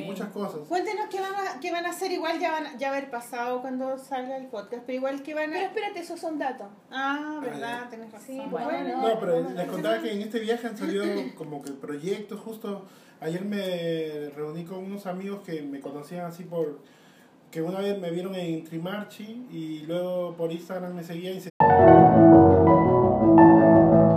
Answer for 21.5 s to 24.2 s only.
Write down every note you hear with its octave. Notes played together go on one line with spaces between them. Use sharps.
F#1 A5
F#5
E2 B2 E5 F#5
A1 F#5
A2 E3
F#1
F#2 E3
B1 B5
B2
B1
A2 E3
A1 A5
A2 E3
B1
A2 E3